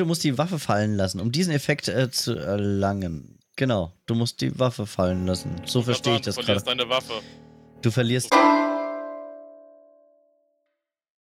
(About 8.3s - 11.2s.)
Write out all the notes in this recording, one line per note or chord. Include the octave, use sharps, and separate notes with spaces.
D4 E4 G4 C5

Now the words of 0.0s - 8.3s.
du musst die Waffe fallen lassen, um diesen Effekt äh, zu erlangen. Genau, du musst die Waffe fallen lassen. So verstehe ich das Du verlierst gerade. deine Waffe. Du verlierst